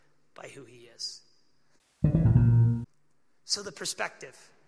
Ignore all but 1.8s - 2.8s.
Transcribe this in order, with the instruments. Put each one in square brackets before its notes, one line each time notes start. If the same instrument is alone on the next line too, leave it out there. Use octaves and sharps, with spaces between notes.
[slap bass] D3
E3
A2
A#2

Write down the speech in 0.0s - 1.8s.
by who he is.